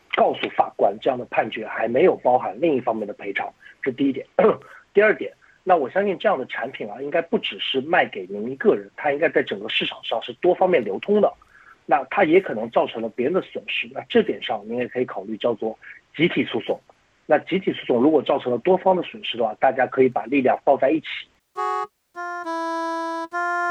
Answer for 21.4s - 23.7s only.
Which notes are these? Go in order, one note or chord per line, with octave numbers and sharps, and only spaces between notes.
F#4 G#4
F4
E4
F4